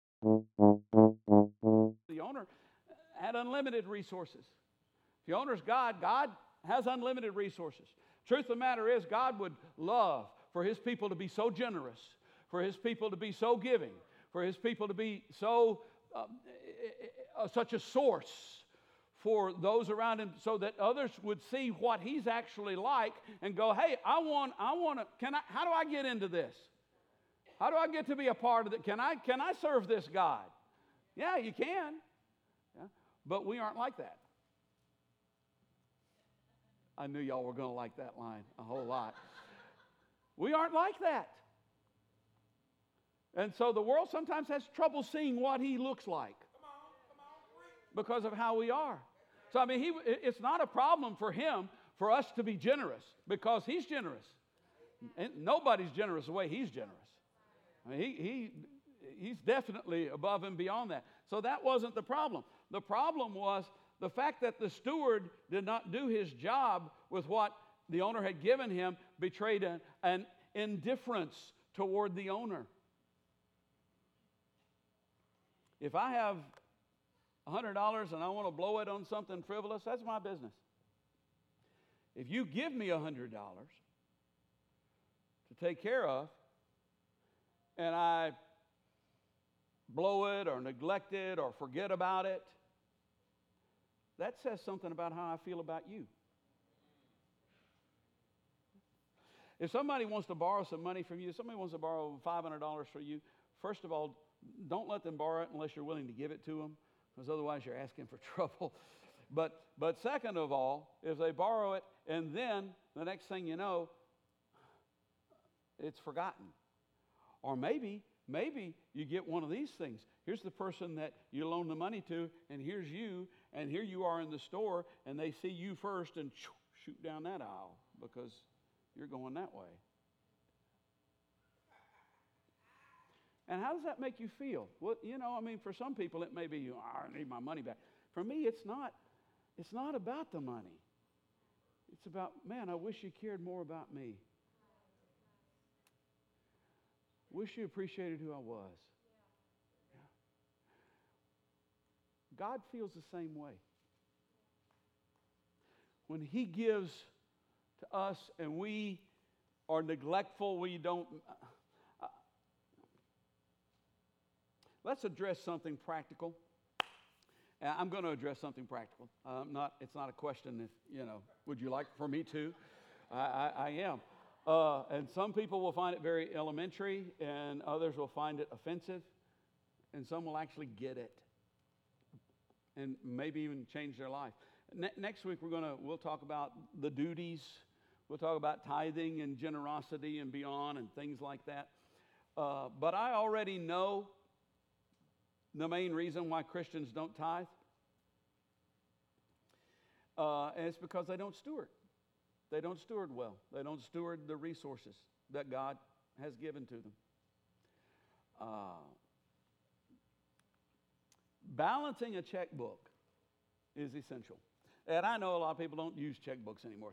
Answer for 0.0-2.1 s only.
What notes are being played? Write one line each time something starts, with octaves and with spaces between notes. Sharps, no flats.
A2
G#2
A2
G#2
A2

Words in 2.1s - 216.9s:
The owner had unlimited resources. If the owner's God, God has unlimited resources. Truth of the matter is, God would love for his people to be so generous, for his people to be so giving, for his people to be so uh, such a source for those around him so that others would see what he's actually like and go, hey, I want, I want to, can I, how do I get into this? How do I get to be a part of it? Can I, can I serve this God? Yeah, you can. Yeah. But we aren't like that. I knew y'all were going to like that line a whole lot. we aren't like that. And so the world sometimes has trouble seeing what he looks like because of how we are. So, I mean, he, it's not a problem for him for us to be generous because he's generous. And nobody's generous the way he's generous. I mean, he, he, he's definitely above and beyond that. So that wasn't the problem. The problem was the fact that the steward did not do his job with what the owner had given him betrayed an, an indifference toward the owner. If I have $100 and I want to blow it on something frivolous, that's my business. If you give me $100 to take care of, and I blow it or neglect it or forget about it, that says something about how I feel about you. If somebody wants to borrow some money from you, if somebody wants to borrow $500 from you, first of all, don't let them borrow it unless you're willing to give it to them, because otherwise you're asking for trouble. But, but second of all, if they borrow it and then the next thing you know, it's forgotten. Or maybe Maybe you get one of these things. Here's the person that you loan the money to, and here's you, and here you are in the store, and they see you first and shoot down that aisle because you're going that way. And how does that make you feel? Well, you know, I mean, for some people it may be, oh, I need my money back. For me, it's not. It's not about the money. It's about, man, I wish you cared more about me. Wish you appreciated who I was. Yeah. God feels the same way. When He gives to us and we are neglectful, we don't. Uh, uh, let's address something practical. I'm going to address something practical. Um, not, it's not a question if, you know, would you like for me to? I, I, I am. Uh, and some people will find it very elementary, and others will find it offensive, and some will actually get it and maybe even change their life. Ne- next week, we're gonna, we'll talk about the duties. We'll talk about tithing and generosity and beyond and things like that. Uh, but I already know the main reason why Christians don't tithe. Uh, and it's because they don't steward. They don't steward well. They don't steward the resources that God has given to them. Uh, balancing a checkbook is essential. And I know a lot of people don't use checkbooks anymore.